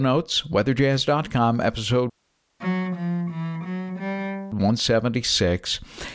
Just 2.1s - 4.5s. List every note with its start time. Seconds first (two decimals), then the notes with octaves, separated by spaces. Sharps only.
2.61 F#3
2.96 F3
3.30 E3
3.65 F#3
3.99 G3